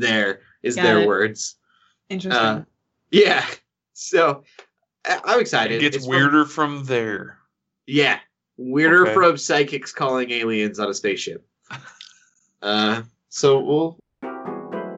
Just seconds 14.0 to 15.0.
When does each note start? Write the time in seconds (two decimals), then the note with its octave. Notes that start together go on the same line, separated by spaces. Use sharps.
14.23 C4 E4 F#4 G4 A#4
14.45 E3 G3 B3 F#4 G#4
14.72 F#3 G#3 A3 E4 B4 C5